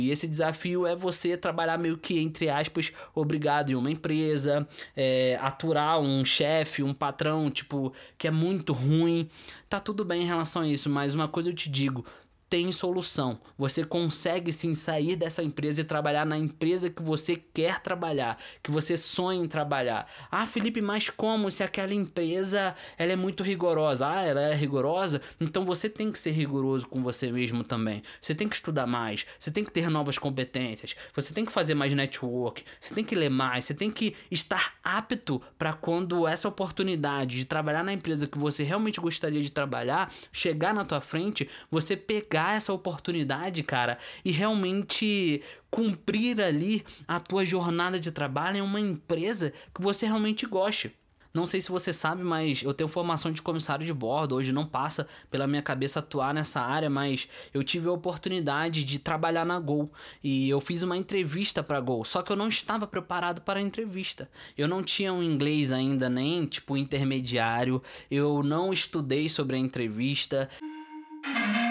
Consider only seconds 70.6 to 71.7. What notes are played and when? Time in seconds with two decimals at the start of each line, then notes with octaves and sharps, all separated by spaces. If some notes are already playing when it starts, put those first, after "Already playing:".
Already playing: D#4
71.24 C#4
71.35 A#3
71.43 G#3
71.53 A#3